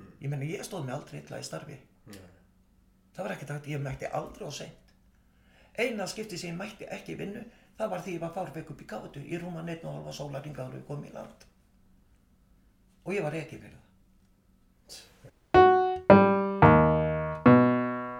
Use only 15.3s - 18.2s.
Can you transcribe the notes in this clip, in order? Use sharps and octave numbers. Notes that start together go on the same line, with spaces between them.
F#4
G3
D#2
B2